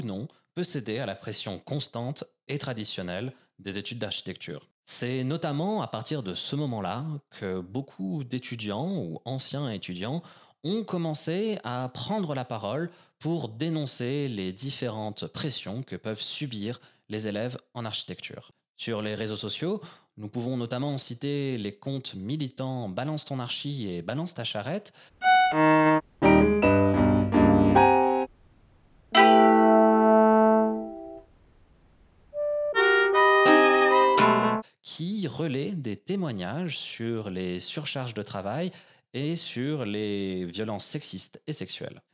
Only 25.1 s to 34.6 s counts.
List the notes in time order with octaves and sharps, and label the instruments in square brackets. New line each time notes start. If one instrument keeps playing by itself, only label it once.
[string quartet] F#5
D#3
[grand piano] D#1 G3 D#4 G4 A#5 D7
G#3
G2 B4 D#5 E7
B1 G2
C#2 G2 A#3
C4 G4 F#5 G#5 A#5
[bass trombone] A3 [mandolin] E4 G4 B4
[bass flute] D5
[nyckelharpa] F#4 [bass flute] G4 [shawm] A#4
[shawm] D#5 [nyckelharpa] B5
[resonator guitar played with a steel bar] C4 D#4 [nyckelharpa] G#5
[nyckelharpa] C5 B5
[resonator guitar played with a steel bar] B2 F#3 G#3 [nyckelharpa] A3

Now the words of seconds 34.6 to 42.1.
qui relaient des témoignages sur les surcharges de travail et sur les violences sexistes et sexuelles.